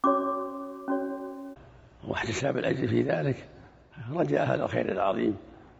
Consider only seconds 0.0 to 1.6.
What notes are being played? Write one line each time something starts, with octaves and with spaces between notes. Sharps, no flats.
C#4 F#4 C#5 D6
C#4 F#4 C#5